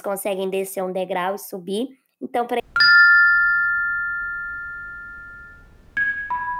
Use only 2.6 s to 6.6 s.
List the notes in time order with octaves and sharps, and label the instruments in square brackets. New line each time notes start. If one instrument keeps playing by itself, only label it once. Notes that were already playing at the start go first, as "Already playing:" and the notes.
[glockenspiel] F6 A6
[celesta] G#6
B5